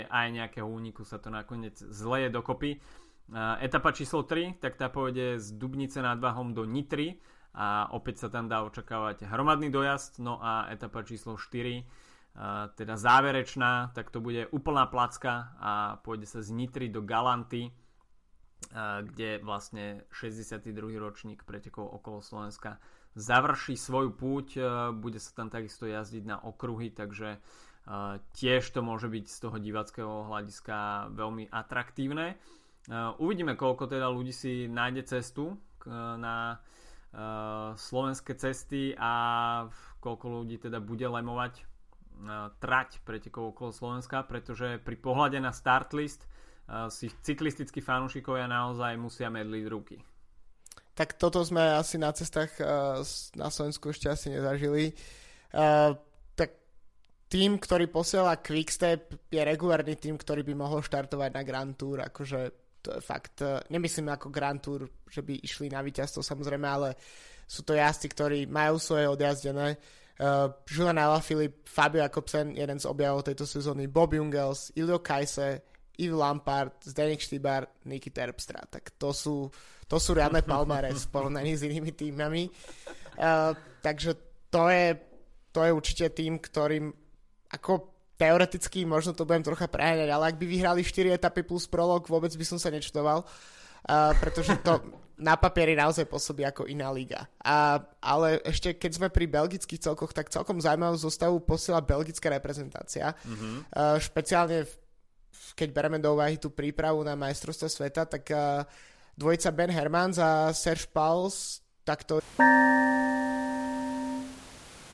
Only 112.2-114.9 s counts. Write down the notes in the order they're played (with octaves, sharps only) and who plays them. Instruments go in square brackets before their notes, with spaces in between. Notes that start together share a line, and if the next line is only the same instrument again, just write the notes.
[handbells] C4 D5 A#5 G6 A6 A#6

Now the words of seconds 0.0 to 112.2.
aj nejakého úniku sa to nakoniec zleje dokopy. Etapa číslo 3, tak tá pôjde z Dubnice nad Váhom do Nitry a opäť sa tam dá očakávať hromadný dojazd, no a etapa číslo 4 teda záverečná, tak to bude úplná placka a pôjde sa z Nitry do Galanty, kde vlastne 62. ročník pretekov okolo Slovenska završí svoju púť, bude sa tam takisto jazdiť na okruhy, takže tiež to môže byť z toho divackého hľadiska veľmi atraktívne. Uvidíme, koľko teda ľudí si nájde cestu na slovenské cesty a koľko ľudí teda bude lemovať trať pretekov okolo Slovenska, pretože pri pohľade na start list si cyklistickí fanúšikovia naozaj musia medliť ruky. Tak toto sme asi na cestách na Slovensku ešte asi nezažili. Tak tým, ktorý posiela Quickstep, je regulárny tým, ktorý by mohol štartovať na Grand Tour, akože to je fakt, e, nemyslím ako Grand Tour, že by išli na víťazstvo samozrejme, ale sú to jazdci, ktorí majú svoje odjazdené. Uh, Julian Alaphilippe, Fabio Jakobsen, jeden z objavov tejto sezóny, Bob Jungels, Ilio Kajse, Yves Lampard, Zdenek Štýbar, Niky Terpstra. Tak to sú, to sú riadne palmares v porovnaní s inými týmami. Uh, takže to je, to je určite tým, ktorým ako teoreticky možno to budem trocha preháňať, ale ak by vyhrali 4 etapy plus prolog, vôbec by som sa nečudoval, uh, pretože to na papieri naozaj pôsobí ako iná liga. A, ale ešte keď sme pri belgických celkoch, tak celkom zaujímavú zostavu posiela belgická reprezentácia. Mm-hmm. Uh, špeciálne v, keď bereme do úvahy tú prípravu na majstrovstvo sveta, tak uh, dvojica Ben Hermans a Serge Pauls, tak to